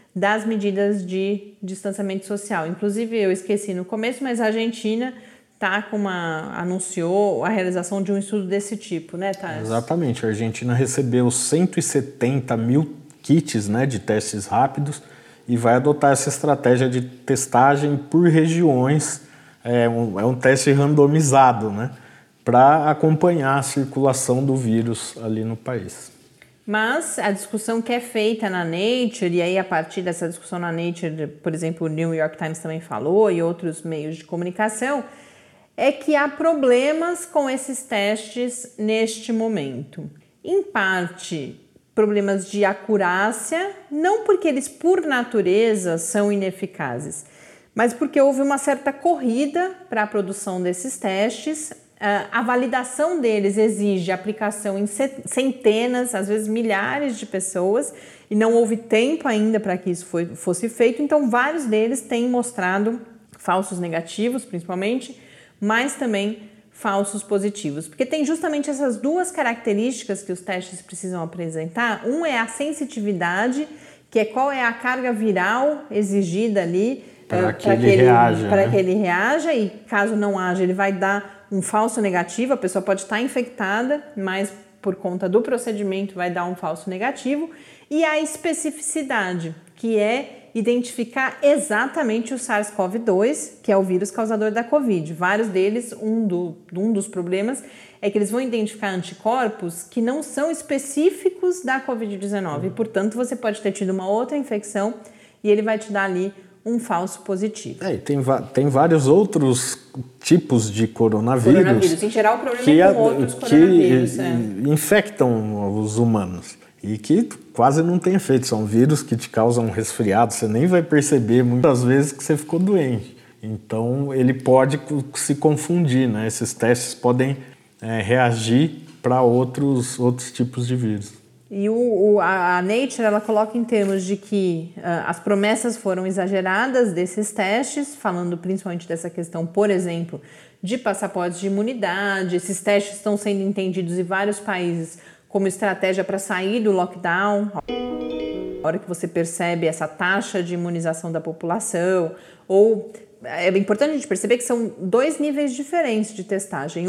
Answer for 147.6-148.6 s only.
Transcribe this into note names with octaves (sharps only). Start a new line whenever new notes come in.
B3 G#4 A#4
D#4
A#4
D#4 B4
G#4 A#4
F#3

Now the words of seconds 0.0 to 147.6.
das medidas de distanciamento social. Inclusive, eu esqueci no começo, mas a Argentina tá com uma anunciou a realização de um estudo desse tipo, né, Thales? Exatamente. A Argentina recebeu 170 mil kits, né, de testes rápidos e vai adotar essa estratégia de testagem por regiões. É um, é um teste randomizado, né, para acompanhar a circulação do vírus ali no país. Mas a discussão que é feita na Nature, e aí a partir dessa discussão na Nature, por exemplo, o New York Times também falou e outros meios de comunicação, é que há problemas com esses testes neste momento. Em parte, problemas de acurácia, não porque eles por natureza são ineficazes, mas porque houve uma certa corrida para a produção desses testes. Ah, a validação deles exige aplicação em centenas, às vezes milhares de pessoas, e não houve tempo ainda para que isso fosse feito, então vários deles têm mostrado falsos negativos, principalmente mas também falsos positivos, porque tem justamente essas duas características que os testes precisam apresentar. Um é a sensitividade, que é qual é a carga viral exigida ali para que, ele reaja, para né? que ele reaja e caso não haja, ele vai dar um falso negativo. A pessoa pode estar infectada, mas por conta do procedimento vai dar um falso negativo. E a especificidade, que é identificar exatamente o SARS-CoV-2, que é o vírus causador da Covid. Vários deles, um, do, um dos problemas é que eles vão identificar anticorpos que não são específicos da Covid-19. E, portanto, você pode ter tido uma outra infecção e ele vai te dar ali um falso positivo. É, tem, tem vários outros tipos de coronavírus. Coronavírus. Em geral, o problema que, é com outros que coronavírus. É. infectam os humanos e que quase não tem efeito. São vírus que te causam resfriado, você nem vai perceber muitas vezes que você ficou doente. Então ele pode se confundir, né? Esses testes podem é, reagir para outros, outros tipos de vírus. E o, o, a Nature ela coloca em termos de que uh, as promessas foram exageradas desses testes, falando principalmente dessa questão, por exemplo, de passaportes de imunidade. Esses testes estão sendo entendidos em vários países como estratégia para sair do lockdown, a